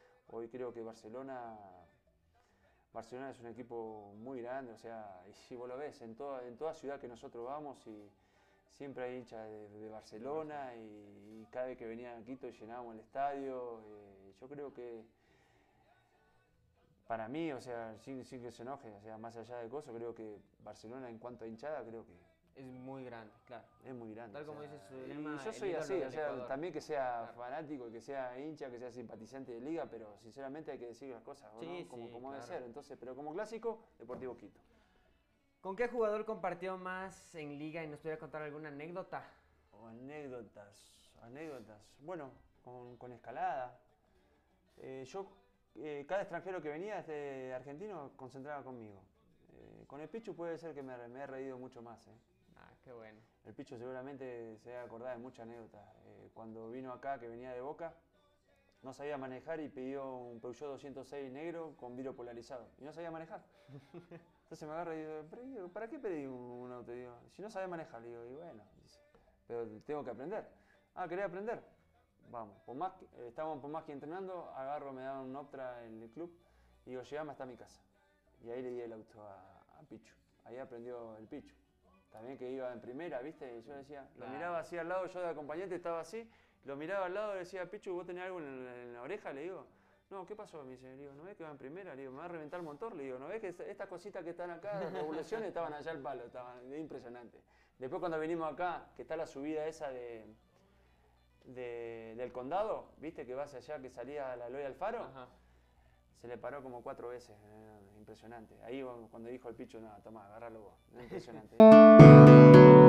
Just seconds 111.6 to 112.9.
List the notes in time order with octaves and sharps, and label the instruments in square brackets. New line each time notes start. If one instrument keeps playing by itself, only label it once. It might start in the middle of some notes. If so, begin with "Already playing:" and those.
Already playing: [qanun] A3
D4
[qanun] B2 [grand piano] D3
[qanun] B2
F#3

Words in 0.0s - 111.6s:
hoy creo que Barcelona Barcelona es un equipo muy grande, o sea, y si vos lo ves, en toda, en toda ciudad que nosotros vamos, y siempre hay hinchas de, Barcelona, y, cada vez que venían a Quito llenábamos el estadio. Eh, yo creo que para mí, o sea, sin, sin, que se enoje, o sea, más allá de cosas, creo que Barcelona en cuanto a hinchada, creo que es muy grande, claro. Es muy grande. Tal como dices, y yo soy así, o sea, también que sea fanático y que sea hincha, que sea simpatizante de liga, pero sinceramente hay que decir las cosas como, como debe ser. Entonces, pero como clásico, Deportivo Quito. ¿Con qué jugador compartió más en liga y nos pudiera contar alguna anécdota? O anécdotas, anécdotas. Bueno, con, escalada. Eh, yo, eh, cada extranjero que venía desde argentino concentraba conmigo. Eh, con el Pichu puede ser que me, me he reído mucho más. Ah, qué bueno. El Picho seguramente se va a acordar de muchas anécdotas. Eh, cuando vino acá, que venía de Boca, no sabía manejar y pidió un Peugeot 206 negro con vidrio polarizado. Y no sabía manejar. Entonces me agarra y digo, ¿para qué pedí un, auto? Digo, si no sabía manejar, digo, y bueno, pero tengo que aprender. Ah, ¿querés aprender? Vamos, por más que, estábamos por más que entrenando, agarro, me da un Optra en el club y digo, llegame hasta mi casa. Y ahí le di el auto a, a Pichu. Ahí aprendió el Pichu también que iba en primera, ¿viste? Y yo decía, lo miraba así al lado, yo de acompañante estaba así, lo miraba al lado y decía, Pichu, ¿vos tenés algo en, la oreja? Le digo, no, ¿qué pasó? Me dice, le digo, ¿no ves que va en primera? Le digo, me va a reventar el motor. Le digo, ¿no ves que estas cositas que están acá, las regulaciones, estaban allá al palo? Estaban impresionante. Después cuando vinimos acá, que está la subida esa de, del condado, ¿viste? Que vas allá, que salía a la Loya Alfaro. Ajá se le paró como cuatro veces, eh, impresionante. Ahí cuando dijo el picho, no, toma, agárralo vos, impresionante.